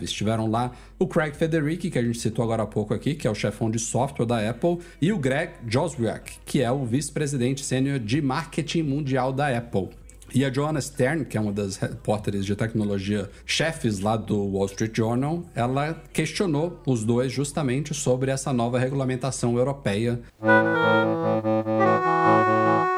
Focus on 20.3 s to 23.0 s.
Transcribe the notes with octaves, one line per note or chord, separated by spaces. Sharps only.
A2
B4
E3 B4
A#4
A2
E3
A2
A2
A2
G4
E3 F#4
E3
A2
A2
E3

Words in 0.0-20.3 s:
Estiveram lá o Craig Federici, que a gente citou agora há pouco aqui, que é o chefão de software da Apple, e o Greg Joswiak, que é o vice-presidente sênior de marketing mundial da Apple. E a Joanna Stern, que é uma das repórteres de tecnologia chefes lá do Wall Street Journal, ela questionou os dois justamente sobre essa nova regulamentação europeia.